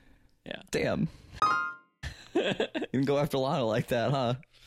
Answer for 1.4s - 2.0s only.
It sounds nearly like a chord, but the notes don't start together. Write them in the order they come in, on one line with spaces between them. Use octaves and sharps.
D#6 C6 F6